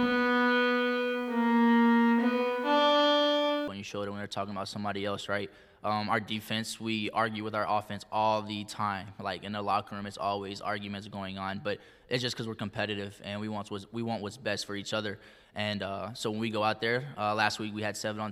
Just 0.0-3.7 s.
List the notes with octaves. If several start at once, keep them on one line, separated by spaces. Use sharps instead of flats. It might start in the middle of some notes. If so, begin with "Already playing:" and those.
Already playing: B3
A#3
B3
D4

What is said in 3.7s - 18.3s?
on your shoulder when they're talking about somebody else, right? Um, our defense, we argue with our offense all the time. Like in the locker room, it's always arguments going on. But it's just because we're competitive and we want what's we want what's best for each other. And uh, so when we go out there, uh, last week we had seven on